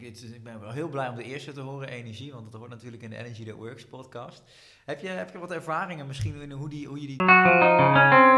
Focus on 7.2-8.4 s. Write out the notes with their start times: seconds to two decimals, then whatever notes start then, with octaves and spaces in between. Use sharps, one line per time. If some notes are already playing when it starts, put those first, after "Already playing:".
Already playing: F#3
7.28 F#4
7.45 F3
7.62 D#4
7.79 C#3
7.96 C#4
8.12 C4